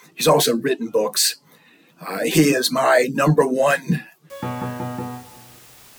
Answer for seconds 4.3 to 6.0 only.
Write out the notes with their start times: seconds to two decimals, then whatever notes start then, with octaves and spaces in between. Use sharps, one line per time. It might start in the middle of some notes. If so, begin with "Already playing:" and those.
Already playing: C#5
4.42 B2
4.61 B2
4.80 B2
4.98 B2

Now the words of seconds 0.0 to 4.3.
He's also written books. Uh, he is my number one